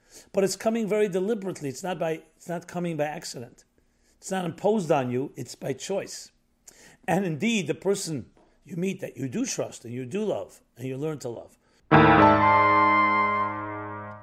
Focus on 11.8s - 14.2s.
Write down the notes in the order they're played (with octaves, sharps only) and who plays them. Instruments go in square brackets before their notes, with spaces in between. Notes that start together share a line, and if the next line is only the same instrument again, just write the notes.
[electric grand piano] D#2 A2 D#3 [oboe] E4
[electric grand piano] G#2 D5 A5 [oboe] E5
[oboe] C6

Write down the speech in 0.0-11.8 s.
But it's coming very deliberately. It's not by it's not coming by accident. It's not imposed on you, it's by choice. And indeed, the person you meet that you do trust and you do love and you learn to love,